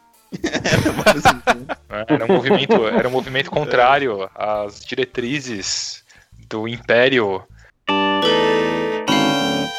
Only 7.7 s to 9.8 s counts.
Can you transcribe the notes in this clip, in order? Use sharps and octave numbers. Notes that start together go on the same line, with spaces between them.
G2 D5 A5
E2 A3 D#4 A4 B4
G#1 D3 C#4 F5 G5 B5
D1